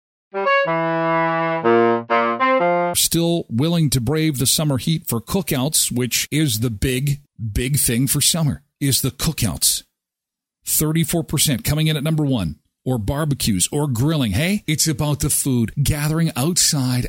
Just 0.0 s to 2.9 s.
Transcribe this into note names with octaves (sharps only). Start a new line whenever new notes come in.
G3
C#5
E3
A#2
A#2
C4
F3